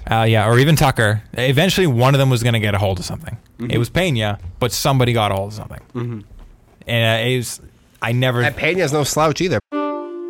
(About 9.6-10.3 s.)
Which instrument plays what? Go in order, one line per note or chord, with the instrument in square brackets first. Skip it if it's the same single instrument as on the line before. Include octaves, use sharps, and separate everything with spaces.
[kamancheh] D4 [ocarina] G4
[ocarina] F4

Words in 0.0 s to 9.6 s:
Uh, yeah, or even Tucker. Eventually, one of them was going to get a hold of something. Mm-hmm. It was Pena, but somebody got a hold of something. Mm-hmm. And uh, it was, I never And Pena's no slouch either.